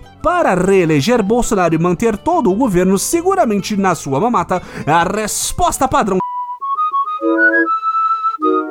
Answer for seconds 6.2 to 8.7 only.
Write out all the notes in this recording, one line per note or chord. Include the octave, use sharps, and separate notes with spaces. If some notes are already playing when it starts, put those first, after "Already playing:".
Already playing: B5
C#6
D#6
C#6
D#6
E4 A#4 C#5 D#6
F#6
G#6
E6
D#4 F#4 A#4 D#6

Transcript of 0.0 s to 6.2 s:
para reeleger Bolsonaro e manter todo o governo seguramente na sua mamata, a resposta padrão